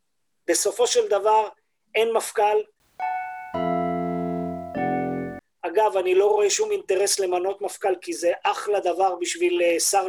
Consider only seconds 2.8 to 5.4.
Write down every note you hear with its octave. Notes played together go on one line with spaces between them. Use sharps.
F#5 A5
F2 E5 F5 B5
F1 D5 F#5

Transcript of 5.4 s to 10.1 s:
אגב, אני לא רואה שום אינטרס למנות מפכ"ל, כי זה אחלה דבר בשביל אה, שר